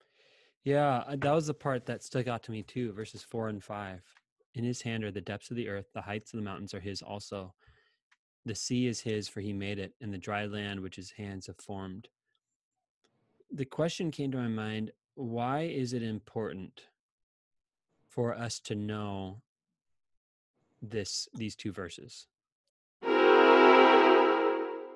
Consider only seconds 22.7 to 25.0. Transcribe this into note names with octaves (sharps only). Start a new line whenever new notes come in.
C4 E4 F#4 G#4 A#4